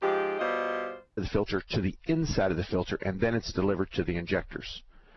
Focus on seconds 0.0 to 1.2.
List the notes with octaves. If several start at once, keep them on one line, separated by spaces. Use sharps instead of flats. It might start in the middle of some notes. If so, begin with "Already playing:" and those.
G#2 F3 G#3 G4
B2 G3 F4 C5 D#5